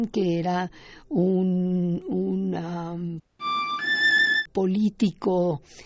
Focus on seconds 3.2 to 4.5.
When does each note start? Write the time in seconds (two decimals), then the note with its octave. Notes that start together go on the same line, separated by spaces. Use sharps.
3.42 D6
3.82 A6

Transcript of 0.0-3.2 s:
que era un, un, um,